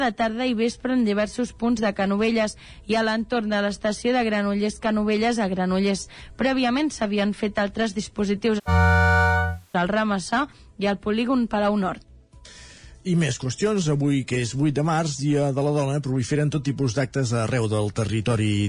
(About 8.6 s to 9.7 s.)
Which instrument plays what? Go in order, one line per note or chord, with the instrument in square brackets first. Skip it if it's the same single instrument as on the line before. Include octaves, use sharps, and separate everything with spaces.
[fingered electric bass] F2 [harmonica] A#4 D5 F#5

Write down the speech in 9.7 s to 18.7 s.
al Ramassà i al polígon Palau Nord. I més qüestions. Avui, que és 8 de març, dia de la dona, proliferen tot tipus d'actes arreu del territori